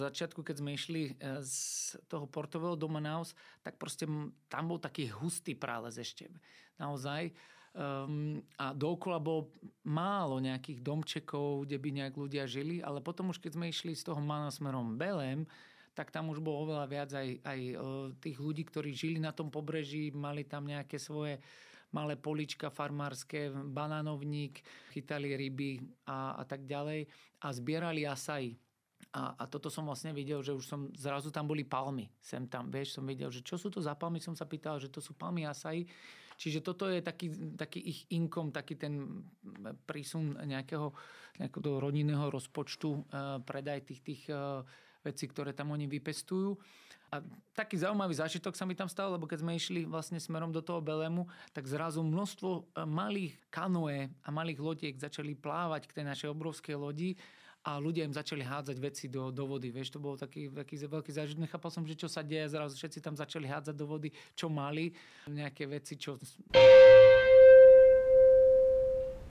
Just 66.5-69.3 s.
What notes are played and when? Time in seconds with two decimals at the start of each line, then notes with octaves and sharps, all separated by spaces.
66.55 C5 A#5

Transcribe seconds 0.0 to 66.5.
začiatku, keď sme išli e, z toho portového do Manaus, tak proste tam bol taký hustý prález ešte. Naozaj Um, a dookola bolo málo nejakých domčekov, kde by nejak ľudia žili, ale potom už keď sme išli z toho Mana smerom Belém, tak tam už bolo oveľa viac aj, aj uh, tých ľudí, ktorí žili na tom pobreží, mali tam nejaké svoje malé polička farmárske, banánovník, chytali ryby a, a tak ďalej a zbierali asaj. A, a toto som vlastne videl, že už som, zrazu tam boli palmy. Sem tam, vieš, som videl, že čo sú to za palmy, som sa pýtal, že to sú palmy asaj. Čiže toto je taký, taký ich inkom, taký ten prísun nejakého, nejakého rodinného rozpočtu, uh, predaj tých, tých uh, vecí, ktoré tam oni vypestujú. A taký zaujímavý zážitok sa mi tam stal, lebo keď sme išli vlastne smerom do toho Belému, tak zrazu množstvo e, malých kanoe a malých lodiek začali plávať k tej našej obrovskej lodi a ľudia im začali hádzať veci do, do vody. Vieš, to bol taký, taký veľký zážitok. Nechápal som, že čo sa deje, zrazu všetci tam začali hádzať do vody, čo mali, nejaké veci, čo